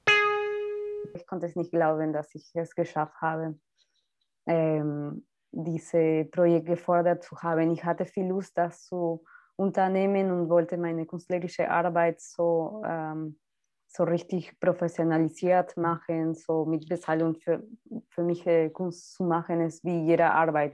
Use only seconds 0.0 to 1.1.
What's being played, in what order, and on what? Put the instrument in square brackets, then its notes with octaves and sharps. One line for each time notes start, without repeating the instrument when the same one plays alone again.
[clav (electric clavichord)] G#4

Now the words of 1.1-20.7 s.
Ich konnte es nicht glauben, dass ich es geschafft habe, ähm, dieses Projekt gefordert zu haben. Ich hatte viel Lust, das zu unternehmen und wollte meine künstlerische Arbeit so ähm, so richtig professionalisiert machen, so mit Bezahlung für, für mich äh, Kunst zu machen, ist wie jede Arbeit.